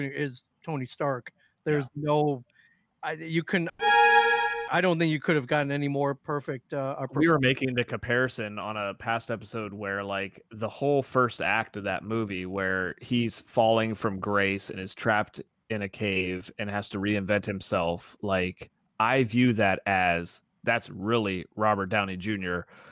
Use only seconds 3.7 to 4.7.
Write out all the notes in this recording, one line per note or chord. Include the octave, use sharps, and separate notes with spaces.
A#4 G#5